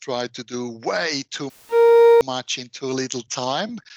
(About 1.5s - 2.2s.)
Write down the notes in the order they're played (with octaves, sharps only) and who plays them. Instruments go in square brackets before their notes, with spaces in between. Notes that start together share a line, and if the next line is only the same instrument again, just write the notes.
[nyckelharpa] A#4